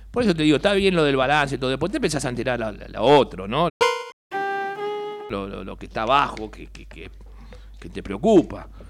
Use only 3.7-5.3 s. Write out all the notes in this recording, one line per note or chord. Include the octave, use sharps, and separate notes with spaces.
A#4 B4 C6
G4
G#4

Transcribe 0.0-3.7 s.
Por eso te digo, está bien lo del balance y todo. Después te empezás a enterar a, otro, ¿no?